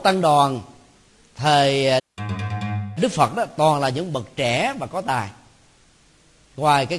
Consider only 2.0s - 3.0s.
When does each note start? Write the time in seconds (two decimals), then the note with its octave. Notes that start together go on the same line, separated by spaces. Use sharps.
2.18 G#2
2.29 F#2
2.39 G#2
2.50 G#2
2.61 G#2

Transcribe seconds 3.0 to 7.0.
đức phật đó toàn là những bậc trẻ và có tài. Ngoài cái